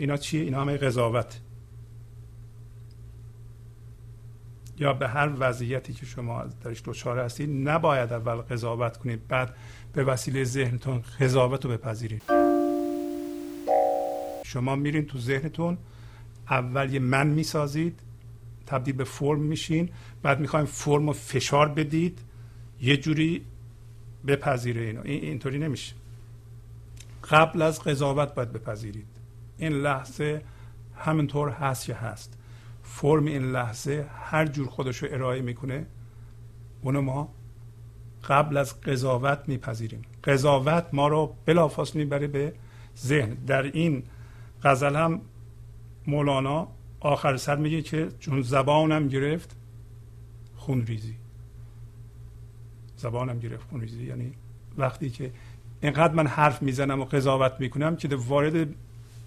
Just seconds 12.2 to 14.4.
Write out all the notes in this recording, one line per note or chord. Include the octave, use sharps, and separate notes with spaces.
D4 F4 D5 F5 D6 G6
B4 C#5 D#5 F#5 G5